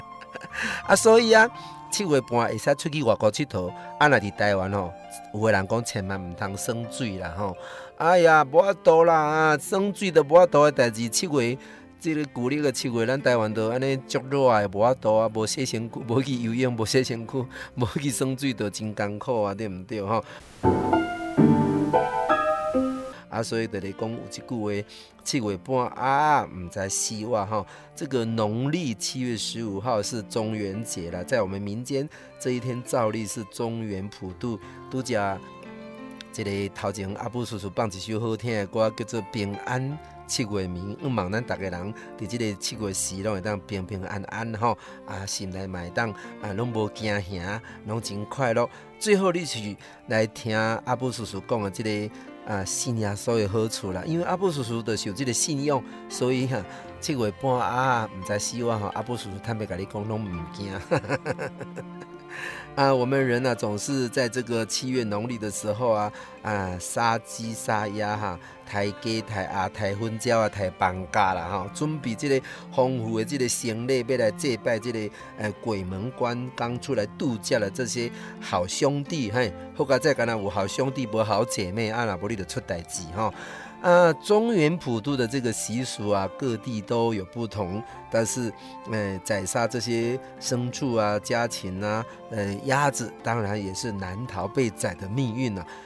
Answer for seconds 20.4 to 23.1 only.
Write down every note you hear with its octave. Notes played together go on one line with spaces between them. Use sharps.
F#1 C2 F#3 F#4 A4
E4 F5
G2 D3 D#3 A3 A#3
A4 B4 E5 F#5 G5
D#5 G5 D#6 E6 G#6
C4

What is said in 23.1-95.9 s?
啊，所以就来讲有一句话。七月半啊，毋知死活哈。这个农历七月十五号是中元节了，在我们民间这一天照例是中元普渡。拄只这个头前阿布叔叔放一首好听的歌，叫做《平安七月眠》。希望咱逐个人伫这个七月时拢会当平平安安吼，啊，心内嘛会当啊，拢无惊吓，拢真快乐。最后，你去来听阿布叔叔讲的这个。啊，信耶稣有好处啦，因为阿布叔叔就是有这个信用，所以哈、啊，七月半啊，毋知死活吼，阿布叔叔坦白甲你讲，拢毋惊。啊，我们人呢、啊，总是在这个七月农历的时候啊，啊，杀鸡杀鸭哈，抬鸡抬鸭抬粉鸟啊，抬放假啦哈，准备这个丰富的这个行李，要来祭拜这个呃鬼门关刚出来度假的这些好兄弟嘿，后加再讲呢，有好兄弟无好姐妹，啊，那不利的出代志哈。中原普渡的这个习俗啊，各地都有不同。但是，呃，宰杀这些牲畜啊、家禽啊，呃，鸭子当然也是难逃被宰的命运呐、啊。